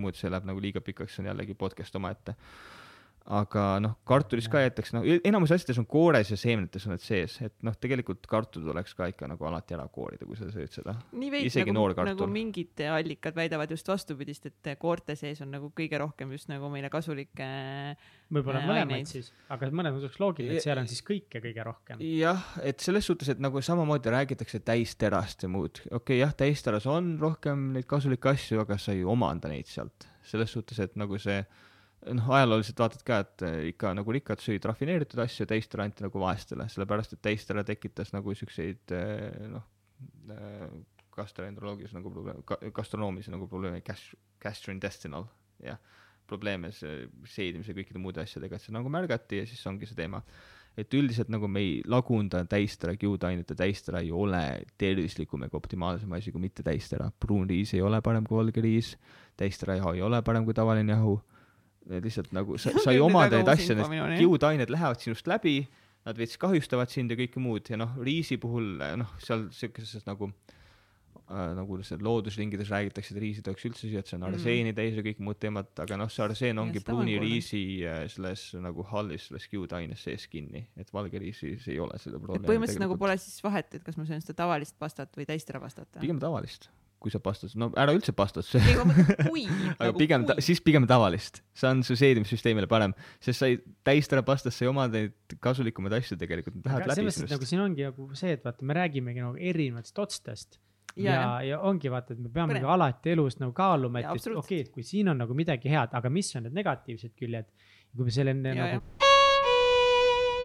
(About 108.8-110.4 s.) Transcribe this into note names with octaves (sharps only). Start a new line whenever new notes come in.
C#5
B4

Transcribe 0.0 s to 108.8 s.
muud, see läheb nagu liiga pikaks, see on jällegi podcast omaette aga noh, kartulis ka jäetakse, noh, enamus asjades on koores ja seemnetes on need sees, et noh, tegelikult kartul tuleks ka ikka nagu alati ära koorida, kui sa sööd seda. nii veits nagu, nagu mingid allikad väidavad just vastupidist, et koorte sees on nagu kõige rohkem just nagu meile kasulikke. võib-olla äh, mõlemaid siis, aga mõnes mõttes oleks loogiline, et seal on siis kõike kõige rohkem. jah, et selles suhtes, et nagu samamoodi räägitakse täisterast ja muud, okei okay,, jah, täisteras on rohkem neid kasulikke asju, aga sa ei omanda neid sealt, selles suhtes, et nagu see noh, ajalooliselt vaatad ka, et eh, ikka nagu rikkad sõid rafineeritud asju, teistele anti nagu vaestele, sellepärast et teistele tekitas nagu siukseid eh, noh, eh, gastroenteroloogias nagu probleem, gastronoomis nagu probleeme, gastrointestinal, jah, probleeme seedimise, kõikide muude asjadega, et see nagu märgati ja siis ongi see teema. et üldiselt nagu me ei lagunda täistera kiudainet ja täistera ei ole tervislikum ega optimaalsem asi kui mitte täistera. pruun riis ei ole parem kui valge riis, täistera jahu ei ole parem kui tavaline jahu lihtsalt nagu sa, sa ei omanda neid asju, need kiudained lähevad sinust läbi, nad veits kahjustavad sind ja kõike muud ja noh, riisi puhul noh, seal sihukeses nagu äh, nagu loodusringides räägitakse, et riisi tohiks üldse süüa, et see on arseeni mm. täis ja kõik muud teemad, aga noh, see arseen ongi pruuniriisi äh, selles nagu hallis, selles kiudaines sees kinni, et valge riisis ei ole seda probleemi. põhimõtteliselt nagu pole siis vahet, et kas ma söön seda tavalist pastat või täistera pastat? pigem tavalist kui sa pastas, no ära üldse pastas ei, ma mõtlen kui aga nagu pigem, siis pigem tavalist, see on su seedimissüsteemile parem, sest sa ei, täistera pastas sa ei oma neid kasulikumaid asju tegelikult, need lähevad läbi sinust. nagu siin ongi nagu see, et vaata, me räägimegi nagu erinevatest otstest. Ja, ja, ja ongi vaata, et me peamegi alati elus nagu kaaluma, et, et okei okay,, et kui siin on nagu midagi head, aga mis on need negatiivsed küljed kui me selle nagu,